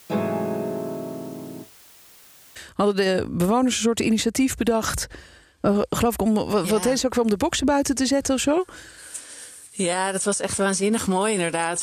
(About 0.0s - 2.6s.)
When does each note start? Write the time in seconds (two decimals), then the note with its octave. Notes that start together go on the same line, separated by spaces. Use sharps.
0.10 G#2 C3 E3 F#3 G#3 A3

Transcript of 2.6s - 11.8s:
hadden de bewoners een soort initiatief bedacht. geloof ik om, wat is ook om de boksen buiten te zetten of zo? Ja, dat was echt waanzinnig mooi inderdaad.